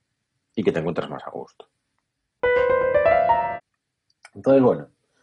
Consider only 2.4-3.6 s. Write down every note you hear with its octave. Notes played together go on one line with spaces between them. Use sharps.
B4
C5
C5
C5
D5
E5
F5
A#5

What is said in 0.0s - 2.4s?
y que te encuentras más a gusto.